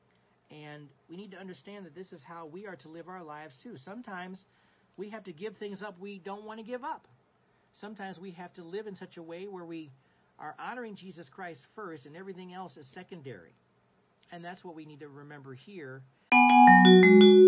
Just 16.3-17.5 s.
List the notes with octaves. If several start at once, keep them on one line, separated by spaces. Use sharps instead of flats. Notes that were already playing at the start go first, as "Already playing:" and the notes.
B3 F#5 G#5
B3 F#5 G#5
F#3
F#4
G#3
F#4